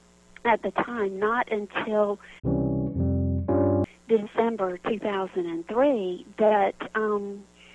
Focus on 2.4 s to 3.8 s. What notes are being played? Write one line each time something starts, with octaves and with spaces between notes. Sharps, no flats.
C#2 C3 E3 G3 C#4
F2 C3 G3
G2 G3 C#4 F4